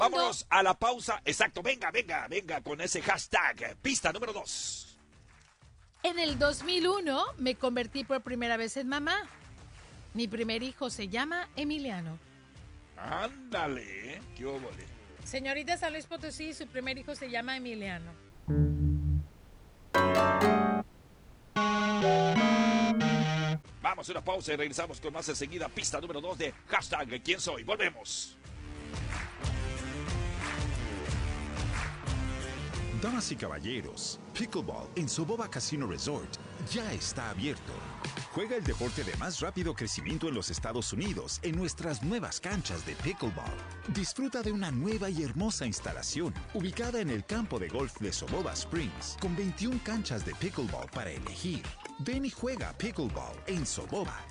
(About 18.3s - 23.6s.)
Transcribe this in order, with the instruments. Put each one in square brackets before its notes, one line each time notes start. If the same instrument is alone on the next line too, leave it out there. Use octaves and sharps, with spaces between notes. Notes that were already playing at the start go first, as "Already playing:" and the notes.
[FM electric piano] D#2 D3
[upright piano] G1 F#2 G6 [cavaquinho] B4 B5 [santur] C#5
[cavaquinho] D#4 D5 A5 [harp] E5
[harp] G2 A3 [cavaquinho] G#4 D#5 F#5
[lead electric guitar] G#3 [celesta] C#6
[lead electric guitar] E3 [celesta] G4 D5 F#5
[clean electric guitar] A3 A#3 D#5 [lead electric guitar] F5 B5 [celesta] C#7
[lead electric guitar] D#3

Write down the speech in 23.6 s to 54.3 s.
Vamos a una pausa y regresamos con más enseguida. Pista número 2 de hashtag ¿Quién soy? Volvemos. Damas y caballeros, Pickleball en Soboba Casino Resort ya está abierto. Juega el deporte de más rápido crecimiento en los Estados Unidos en nuestras nuevas canchas de pickleball. Disfruta de una nueva y hermosa instalación ubicada en el campo de golf de Soboba Springs con 21 canchas de pickleball para elegir. Ven y juega pickleball en Soboba.